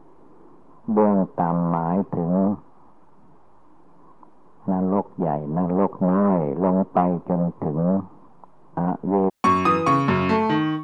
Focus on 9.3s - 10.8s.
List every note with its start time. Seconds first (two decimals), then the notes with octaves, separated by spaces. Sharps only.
9.44 F#2 C#6
9.65 E3 D#6
9.86 C#3 C#6
10.08 F#2
10.29 A3
10.49 D#3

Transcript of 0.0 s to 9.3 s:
เบื้องต่ำหมายถึงนรกใหญ่นรกน้อยลงไปจนถึงอเว